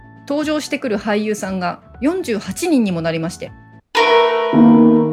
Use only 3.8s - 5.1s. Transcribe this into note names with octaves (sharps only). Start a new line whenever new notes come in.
A3 A#4 B4
D#3 A#3 B3